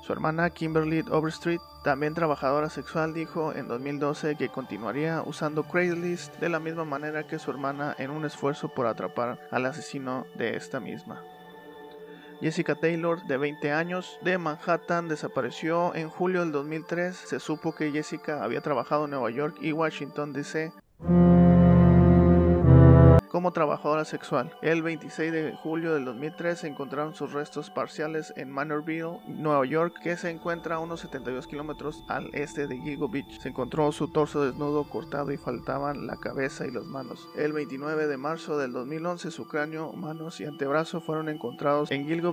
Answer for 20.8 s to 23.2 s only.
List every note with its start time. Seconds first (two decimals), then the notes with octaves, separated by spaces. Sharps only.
21.03 E2 C3 F3
22.62 E2 C3 E3